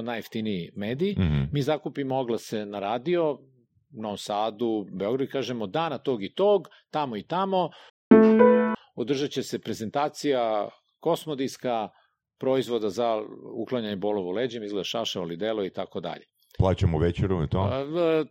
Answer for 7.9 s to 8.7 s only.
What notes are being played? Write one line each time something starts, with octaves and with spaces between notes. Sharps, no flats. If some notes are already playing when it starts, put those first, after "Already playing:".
A3
B4